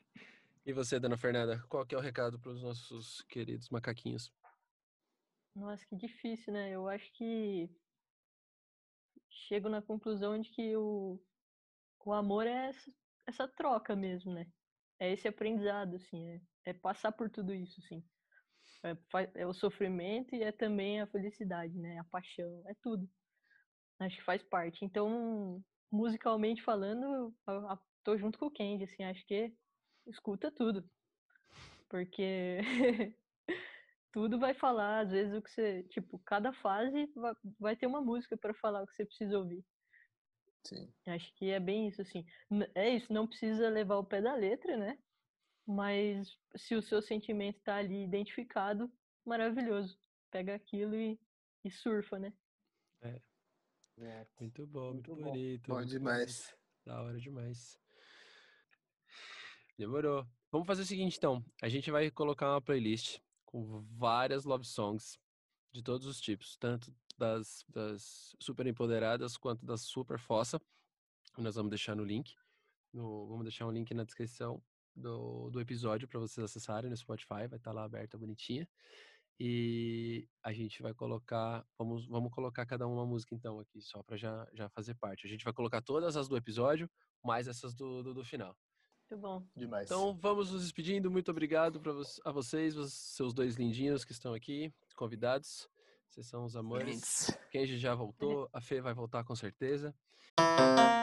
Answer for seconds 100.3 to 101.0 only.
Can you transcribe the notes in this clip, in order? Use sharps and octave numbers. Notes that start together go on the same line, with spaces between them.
E3
C3
A#3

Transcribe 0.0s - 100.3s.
E você, dona Fernanda, qual que é o recado para os nossos queridos macaquinhos? Nossa, que difícil, né? Eu acho que chego na conclusão de que o, o amor é essa, essa troca mesmo, né? É esse aprendizado, assim, é, é passar por tudo isso, assim. É, é o sofrimento e é também a felicidade, né? A paixão, é tudo. Acho que faz parte. Então, musicalmente falando, eu, eu tô junto com o Candy, assim, acho que escuta tudo. Porque tudo vai falar, às vezes o que você, tipo, cada fase vai, vai ter uma música para falar o que você precisa ouvir. Sim. Acho que é bem isso, assim. É isso, não precisa levar o pé da letra, né? Mas se o seu sentimento tá ali identificado, maravilhoso. Pega aquilo e, e surfa, né? É. Muito bom, muito, Muito bom. bonito. Bom muito demais. bonito. Da hora demais. Demorou. Vamos fazer o seguinte, então. A gente vai colocar uma playlist com várias love songs de todos os tipos, tanto das, das super empoderadas quanto das super fossa. Nós vamos deixar no link. No, vamos deixar um link na descrição do, do episódio para vocês acessarem no Spotify. Vai estar lá aberta, bonitinha. E a gente vai colocar, vamos, vamos colocar cada uma música então aqui, só para já, já fazer parte. A gente vai colocar todas as do episódio, mais essas do, do, do final. Muito bom. Demais. Então vamos nos despedindo. Muito obrigado pra a vocês, os seus dois lindinhos que estão aqui, convidados. Vocês são os amores. Kenji já voltou, a Fê vai voltar com certeza.